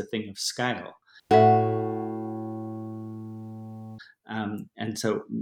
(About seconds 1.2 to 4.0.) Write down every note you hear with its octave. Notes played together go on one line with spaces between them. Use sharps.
A2 F#4 A4 E5